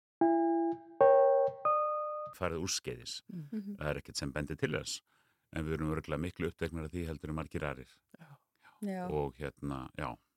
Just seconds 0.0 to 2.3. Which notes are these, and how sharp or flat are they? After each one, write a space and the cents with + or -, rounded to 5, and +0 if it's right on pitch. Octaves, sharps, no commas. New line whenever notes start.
E4 +30 G#5 -40
A#4 +20 C#5 -15 G5 +0
D5 +40 D#6 -15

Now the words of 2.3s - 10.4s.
farið úrskeiðis. Mhm. það er ekkert sem bendir til þess en við erum örgulega miklu uppteknar af því heldur en margir aðrir. Já, og hérna, já,